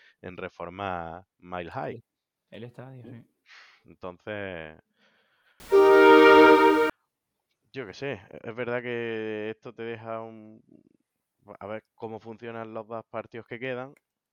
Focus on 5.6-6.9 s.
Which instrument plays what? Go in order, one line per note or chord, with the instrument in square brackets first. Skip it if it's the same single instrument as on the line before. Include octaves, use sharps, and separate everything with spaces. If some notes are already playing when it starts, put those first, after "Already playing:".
[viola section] D#4 A#4 [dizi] G4